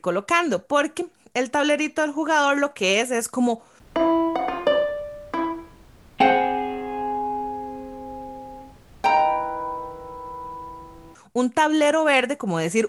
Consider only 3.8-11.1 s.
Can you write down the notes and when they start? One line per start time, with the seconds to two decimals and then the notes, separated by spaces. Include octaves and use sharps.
3.96 E4
4.35 F#5
4.48 F4
4.67 D5
5.34 E4
6.20 C4 G#4 C5 F#5 G5
9.04 D#3 E4 B4 G5 A#5